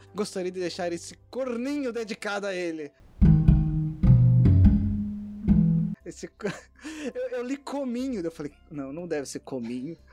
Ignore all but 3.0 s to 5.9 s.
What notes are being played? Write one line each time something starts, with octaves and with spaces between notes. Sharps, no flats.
D#3 G#3
D#3
B2 F3
F#2
G#3
E3 G#3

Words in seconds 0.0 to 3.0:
Gostaria de deixar esse corninho dedicado a ele.